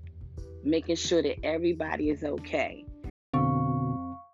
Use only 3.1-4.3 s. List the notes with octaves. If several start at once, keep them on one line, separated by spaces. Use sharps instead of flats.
F2 B2 D3 C4 F5 C#6